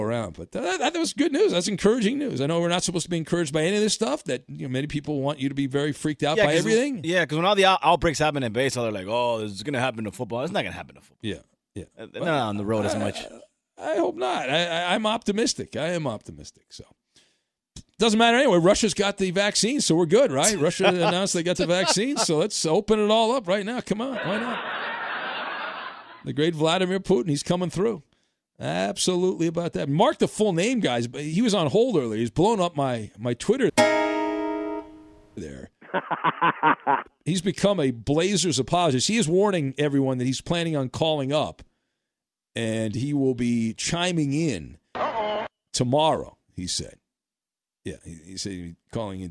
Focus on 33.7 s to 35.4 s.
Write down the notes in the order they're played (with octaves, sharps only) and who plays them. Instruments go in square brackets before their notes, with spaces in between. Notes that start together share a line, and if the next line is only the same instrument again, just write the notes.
[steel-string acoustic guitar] D#4 E4 G#4 A#4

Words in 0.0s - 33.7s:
around. But that, that was good news. That's encouraging news. I know we're not supposed to be encouraged by any of this stuff. That you know, many people want you to be very freaked out by everything. Yeah, because when all the out- outbreaks happen in baseball, they're like, "Oh, this is going to happen to football." It's not going to happen to football. Yeah, yeah. Uh, not on the road as much. I hope not. I, I, I'm optimistic. I am optimistic. So doesn't matter anyway. Russia's got the vaccine, so we're good, right? Russia announced they got the vaccine, so let's open it all up right now. Come on, why not? The great Vladimir Putin, he's coming through. Absolutely about that. Mark the full name, guys. But he was on hold earlier. He's blown up my my Twitter